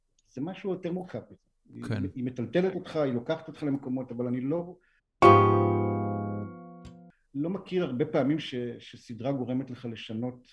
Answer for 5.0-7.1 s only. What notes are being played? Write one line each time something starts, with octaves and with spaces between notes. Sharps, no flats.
G#2 F3 B3 G4 F5 G#5 C#6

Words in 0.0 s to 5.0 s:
זה משהו יותר מורכב כן. היא, היא מטלטלת אותך, היא לוקחת אותך למקומות, אבל אני לא,